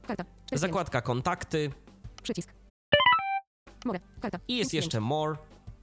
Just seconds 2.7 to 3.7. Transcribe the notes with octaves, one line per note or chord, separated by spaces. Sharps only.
D5
C6
B5
E6
G5